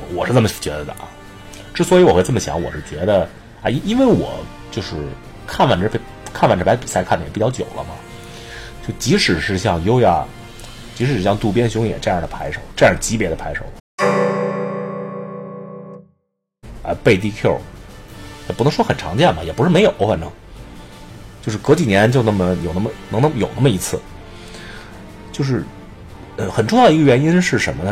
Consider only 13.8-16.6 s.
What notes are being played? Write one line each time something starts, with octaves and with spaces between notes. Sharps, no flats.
A1 G2 C#3 G3 F#4